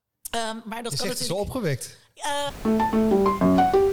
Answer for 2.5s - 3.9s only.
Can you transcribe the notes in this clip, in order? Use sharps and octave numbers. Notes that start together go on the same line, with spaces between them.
A3
A5
A3
G3
C6
F#2
F#5
G4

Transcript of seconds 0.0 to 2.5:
Um, maar dat je kan zegt natuurlijk... zo opgewekt. Uh,